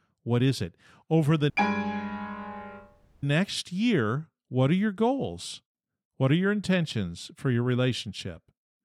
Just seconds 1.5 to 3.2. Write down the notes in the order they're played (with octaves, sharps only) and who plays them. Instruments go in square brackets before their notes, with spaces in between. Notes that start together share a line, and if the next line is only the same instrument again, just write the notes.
[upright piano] G2 G#3 G#5 G#6 D7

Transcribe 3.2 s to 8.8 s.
next year, what are your goals? What are your intentions for your relationship?